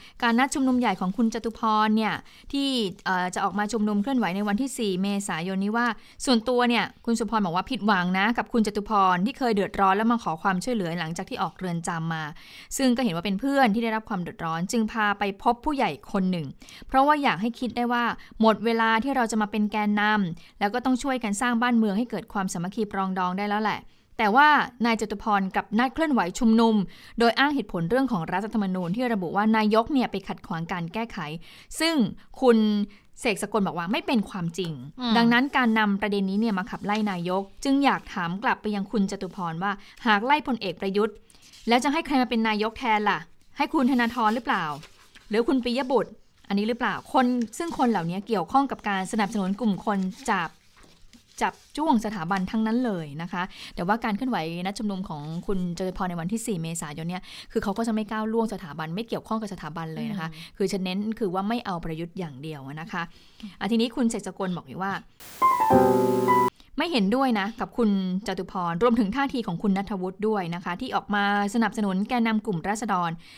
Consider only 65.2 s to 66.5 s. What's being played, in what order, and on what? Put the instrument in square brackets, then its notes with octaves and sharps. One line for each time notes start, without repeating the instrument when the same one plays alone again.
[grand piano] C6
B5
A5
B2 G3 C4 G5
B5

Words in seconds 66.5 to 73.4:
ไม่เห็นด้วยนะกับคุณจตุพรรวมถึงท่าทีของคุณนัทวุฒิด้วยนะคะ ที่ออกมาสนับสนุนแกนนำกลุ่มราษฎร